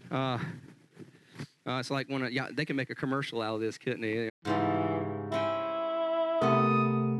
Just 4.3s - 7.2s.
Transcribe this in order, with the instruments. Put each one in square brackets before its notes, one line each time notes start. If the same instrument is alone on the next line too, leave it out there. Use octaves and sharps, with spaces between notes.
[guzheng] G#2 C#3 G3 [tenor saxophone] E3
[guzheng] C4 C#4 G5 [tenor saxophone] E4
[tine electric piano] C3 A3 A#4 [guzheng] B3 A4 [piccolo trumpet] D#6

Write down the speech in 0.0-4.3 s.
Uh, uh, it's like one of, yeah, they can make a commercial out of this, couldn't they? You